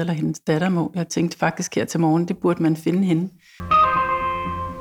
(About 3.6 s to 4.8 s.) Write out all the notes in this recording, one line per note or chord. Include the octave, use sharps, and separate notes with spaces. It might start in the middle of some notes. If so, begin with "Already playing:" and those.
Already playing: F2
F3 D#5
C5
F3 C5
C5
F2
F2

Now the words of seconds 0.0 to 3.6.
eller hendes datter må. Jeg tænkte faktisk her til morgen, det burde man finde hende,